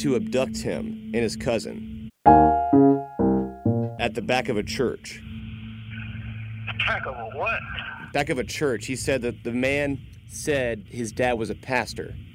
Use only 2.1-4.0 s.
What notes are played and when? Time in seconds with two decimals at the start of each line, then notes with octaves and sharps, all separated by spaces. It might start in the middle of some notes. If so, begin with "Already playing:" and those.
2.26 D#2 F5 G#5
2.73 C#3
3.19 C2
3.65 A#2